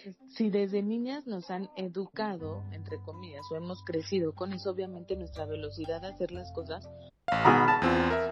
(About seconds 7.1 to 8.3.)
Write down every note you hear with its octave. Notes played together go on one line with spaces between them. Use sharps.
A1 F5
G#1 B2 G#4 A#5 B5 F6
A5
E2 C4 F4
A#4 E5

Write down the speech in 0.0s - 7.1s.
si desde niñas nos han educado, entre comillas, o hemos crecido con eso, obviamente nuestra velocidad de hacer las cosas